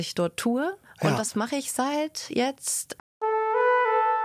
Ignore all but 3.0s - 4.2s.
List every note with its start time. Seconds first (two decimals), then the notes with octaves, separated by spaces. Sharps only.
3.22 A4
3.54 B4
3.86 A4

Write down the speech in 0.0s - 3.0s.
ich dort tue und Ja. das mache ich seit jetzt